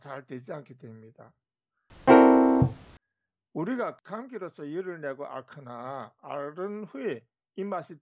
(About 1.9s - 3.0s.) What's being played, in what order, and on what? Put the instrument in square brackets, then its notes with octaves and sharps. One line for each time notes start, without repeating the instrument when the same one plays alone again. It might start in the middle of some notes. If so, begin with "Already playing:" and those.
[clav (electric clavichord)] C4 E4 F#4 A4 A#4 D5